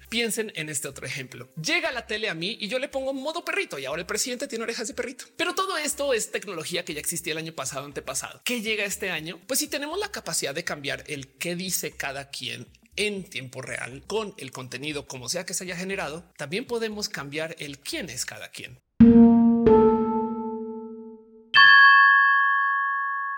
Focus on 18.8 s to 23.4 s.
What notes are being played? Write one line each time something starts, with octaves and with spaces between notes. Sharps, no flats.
A#3
A4
C#6 G#6 A6 E7 G7